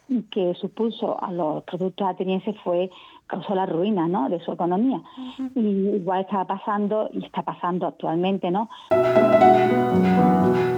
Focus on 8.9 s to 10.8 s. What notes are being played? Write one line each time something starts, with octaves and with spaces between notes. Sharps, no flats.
B2 E5
G#3 B3 E5
E5
B2 F#5
G#3 B3
F#2
E3 B3
B2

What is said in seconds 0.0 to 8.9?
que supuso a los productos atenienses fue causó la ruina ¿no? de su economía. Y igual estaba pasando, y está pasando actualmente, ¿no?